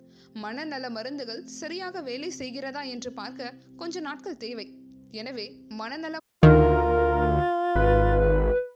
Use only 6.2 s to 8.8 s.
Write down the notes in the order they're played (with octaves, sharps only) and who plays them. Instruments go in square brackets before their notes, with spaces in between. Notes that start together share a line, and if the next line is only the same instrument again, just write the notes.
[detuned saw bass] D2 [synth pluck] D#3 [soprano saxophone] F4 [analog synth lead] A#4
[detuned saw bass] G#1 [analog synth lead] B4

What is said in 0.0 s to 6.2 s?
மனநல மருந்துகள் சரியாக வேலை செய்கிறதா என்று பார்க்க கொஞ்ச நாட்கள் தேவை. எனவே மனநல